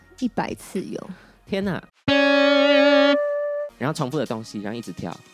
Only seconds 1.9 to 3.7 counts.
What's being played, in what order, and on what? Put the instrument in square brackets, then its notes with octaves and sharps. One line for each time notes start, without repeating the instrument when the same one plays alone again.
[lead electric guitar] C#4 [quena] D5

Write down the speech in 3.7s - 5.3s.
然后重复的东西，然后一直跳。